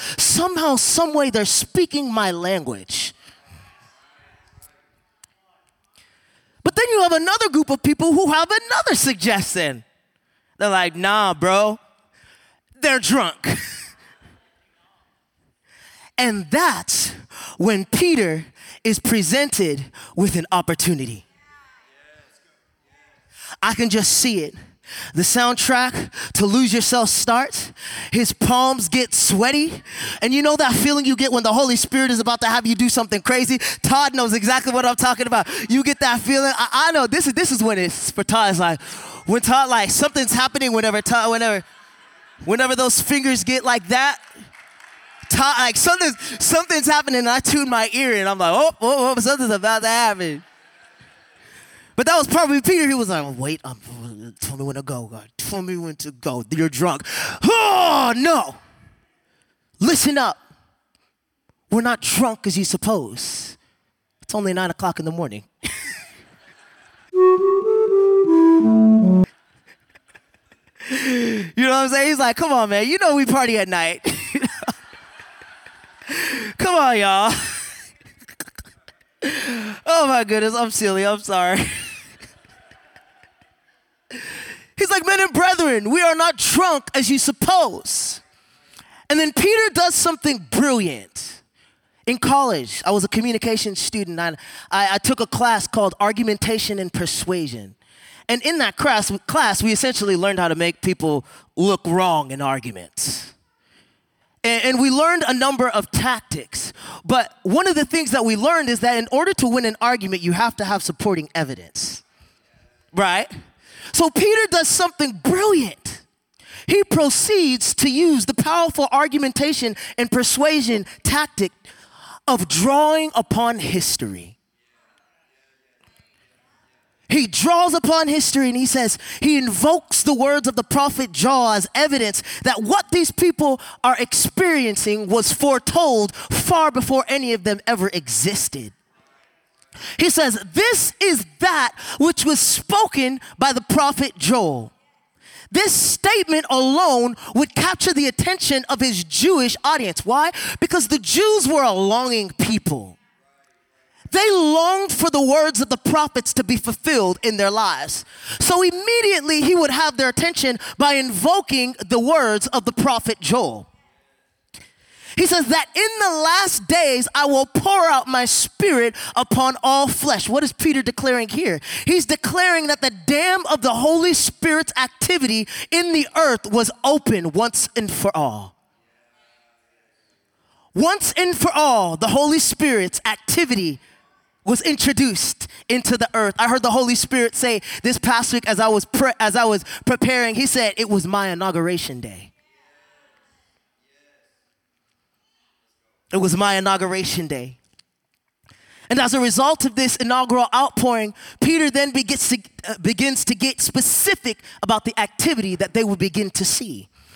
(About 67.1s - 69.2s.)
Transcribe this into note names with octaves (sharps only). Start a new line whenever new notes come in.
F#4
G4
A4
G4
E4
A3
F#3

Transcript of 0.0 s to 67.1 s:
Somehow, someway, they're speaking my language. Then you have another group of people who have another suggestion. They're like, nah, bro, they're drunk. and that's when Peter is presented with an opportunity. I can just see it. The soundtrack to Lose Yourself starts. His palms get sweaty. And you know that feeling you get when the Holy Spirit is about to have you do something crazy? Todd knows exactly what I'm talking about. You get that feeling. I, I know this is this is when it's for Todd. It's like when Todd like something's happening whenever Todd whenever whenever those fingers get like that. Todd, like something's something's happening I tune my ear and I'm like, oh, oh, oh something's about to happen. But that was probably Peter. He was like, wait, um, tell me when to go, God. Tell me when to go. You're drunk. Oh, no. Listen up. We're not drunk as you suppose. It's only nine o'clock in the morning.